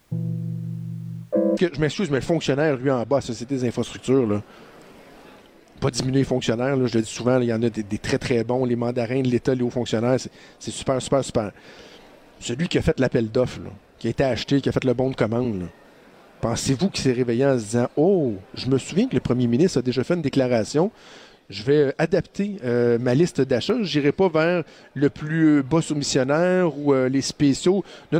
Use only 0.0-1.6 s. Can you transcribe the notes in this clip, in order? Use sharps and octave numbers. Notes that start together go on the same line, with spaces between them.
A#2 E3
G3 G#3 E4 B4 C5 D5